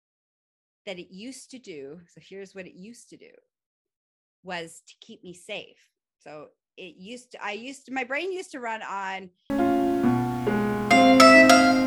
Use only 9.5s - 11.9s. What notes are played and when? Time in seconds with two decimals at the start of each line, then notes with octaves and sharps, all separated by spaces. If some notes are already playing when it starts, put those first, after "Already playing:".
Already playing: A3 C#4
9.59 F4
10.03 B2
10.47 G#3
10.91 C4 F5
11.20 E5
11.34 D#4
11.49 F5